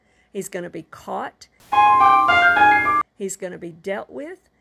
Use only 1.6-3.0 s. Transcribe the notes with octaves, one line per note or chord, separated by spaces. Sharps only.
G#5 C6
C6
G5 D6
F5 F6
G6
G#5 G#6
C7
D6